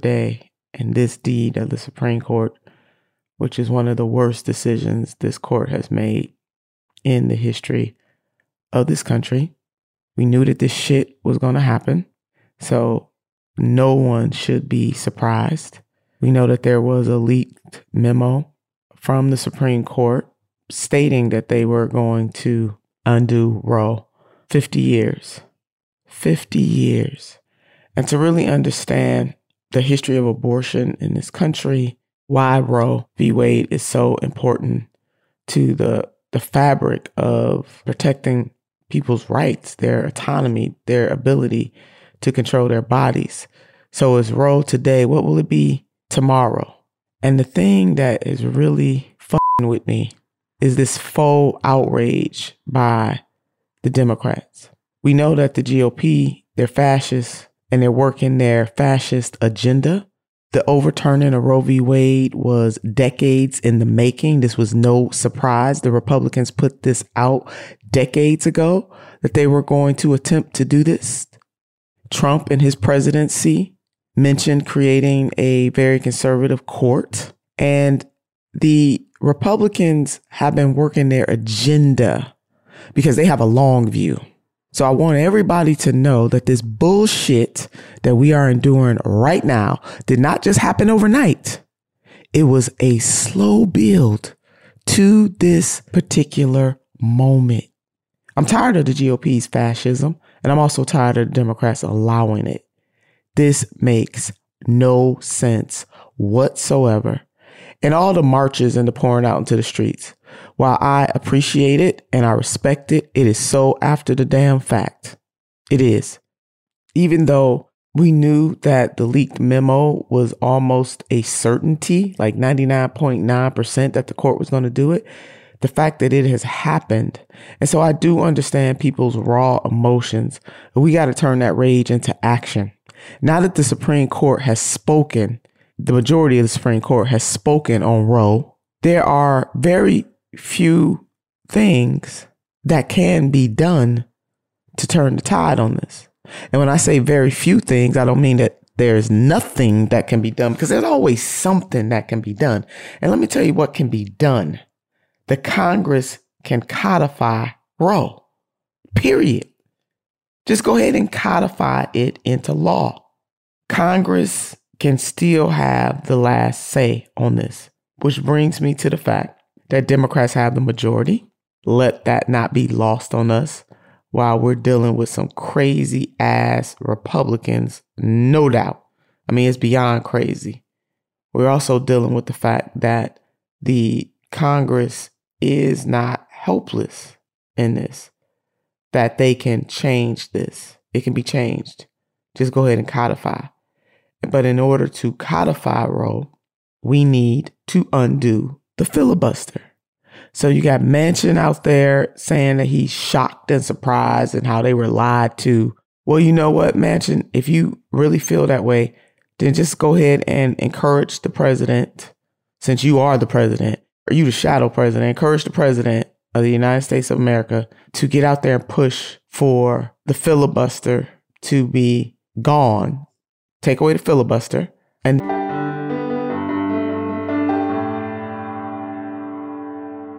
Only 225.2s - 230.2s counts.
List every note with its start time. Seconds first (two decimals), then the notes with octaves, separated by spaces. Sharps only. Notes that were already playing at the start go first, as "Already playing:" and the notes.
Already playing: G3 D4
225.29 G4
225.49 D3
225.69 D3
225.89 B3
226.10 B3
226.30 G2
226.49 G2
226.70 A3
226.89 G2
227.09 A3
227.29 D4
227.49 G4
227.69 A2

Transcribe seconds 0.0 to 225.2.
day and this deed of the Supreme Court, which is one of the worst decisions this court has made in the history of this country. We knew that this shit was going to happen. So no one should be surprised. We know that there was a leaked memo from the Supreme Court stating that they were going to undo Roe 50 years. 50 years. And to really understand the history of abortion in this country, why Roe v. Wade is so important to the, the fabric of protecting people's rights, their autonomy, their ability to control their bodies. So, is Roe today, what will it be tomorrow. And the thing that is really fucking with me is this faux outrage by the Democrats. We know that the GOP, they're fascists and they're working their fascist agenda. The overturning of Roe v. Wade was decades in the making. This was no surprise. The Republicans put this out decades ago that they were going to attempt to do this. Trump and his presidency mentioned creating a very conservative court. And the Republicans have been working their agenda because they have a long view. So I want everybody to know that this bullshit that we are enduring right now did not just happen overnight. It was a slow build to this particular moment. I'm tired of the GOP's fascism, and I'm also tired of the Democrats allowing it. This makes no sense whatsoever. And all the marches and the pouring out into the streets. While I appreciate it and I respect it, it is so after the damn fact. It is. Even though we knew that the leaked memo was almost a certainty, like 99.9% that the court was going to do it, the fact that it has happened. And so I do understand people's raw emotions. We got to turn that rage into action. Now that the Supreme Court has spoken, the majority of the Supreme Court has spoken on Roe, there are very few things that can be done to turn the tide on this. And when I say very few things, I don't mean that there's nothing that can be done because there's always something that can be done. And let me tell you what can be done. The Congress can codify Roe, period. Just go ahead and codify it into law. Congress can still have the last say on this, which brings me to the fact that Democrats have the majority. Let that not be lost on us while we're dealing with some crazy ass Republicans, no doubt. I mean, it's beyond crazy. We're also dealing with the fact that the Congress is not helpless in this, that they can change this. It can be changed. Just go ahead and codify. But in order to codify Roe, we need to undo the filibuster. So you got Manchin out there saying that he's shocked and surprised and how they were lied to. Well, you know what, Manchin, if you really feel that way, then just go ahead and encourage the president, since you are the president, or you the shadow president, encourage the president of the United States of America to get out there and push for the filibuster to be gone. Take away the filibuster, and